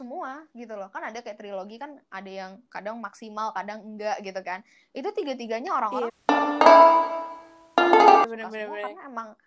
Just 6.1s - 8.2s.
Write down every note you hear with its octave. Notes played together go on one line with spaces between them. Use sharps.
D4
D#4
E4
F4
A4
G#4
G4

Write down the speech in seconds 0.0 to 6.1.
semua gitu loh kan ada kayak trilogi kan ada yang kadang maksimal kadang enggak gitu kan itu tiga-tiganya orang-orang